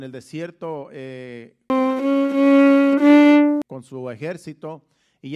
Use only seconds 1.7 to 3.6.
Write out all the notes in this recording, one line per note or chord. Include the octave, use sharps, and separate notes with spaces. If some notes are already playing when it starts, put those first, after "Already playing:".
Already playing: C4
C#4
C#4
D4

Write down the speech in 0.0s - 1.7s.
el desierto eh,